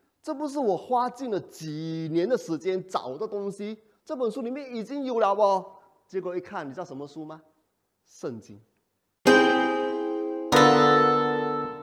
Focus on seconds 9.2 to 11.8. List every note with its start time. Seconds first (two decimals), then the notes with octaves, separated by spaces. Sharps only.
9.27 C4 E4 G#4 G5
10.52 D3 B3 F4 A4 A#4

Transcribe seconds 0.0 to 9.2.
这不是我花尽了几年的时间找的东西，这本书里面已经有了不？结果一看，你知道什么书吗？圣经。